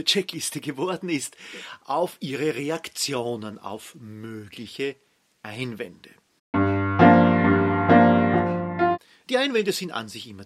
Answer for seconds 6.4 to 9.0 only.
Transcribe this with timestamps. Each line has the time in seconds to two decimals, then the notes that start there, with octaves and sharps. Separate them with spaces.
6.54 G2
6.99 F3 A#3 D4
7.44 G2
7.88 F3 A#3 D4
8.33 F3
8.79 F4